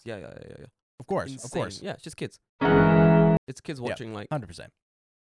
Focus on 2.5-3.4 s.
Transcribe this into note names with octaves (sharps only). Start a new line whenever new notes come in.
G1 E3 G#3 C#4 G#4 A#4 F#5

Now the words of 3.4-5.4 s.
It's kids Yeah. watching like hundred percent.